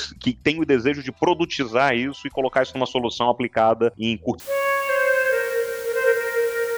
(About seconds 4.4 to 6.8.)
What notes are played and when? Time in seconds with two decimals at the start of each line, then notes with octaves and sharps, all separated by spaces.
4.48 C#5
4.89 C5
5.31 A#4
5.84 A#4
5.95 C5
6.05 A#4
6.16 A#4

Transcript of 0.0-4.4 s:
que tem o desejo de produtizar isso e colocar isso numa solução aplicada em curto